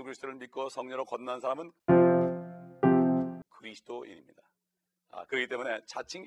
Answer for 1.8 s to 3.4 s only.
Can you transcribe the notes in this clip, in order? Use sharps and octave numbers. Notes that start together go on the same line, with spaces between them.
C3 F3 C4 F4
C3 F3 C4 G4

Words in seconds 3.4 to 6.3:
그리스도인입니다. 아, 그렇기 때문에 자칭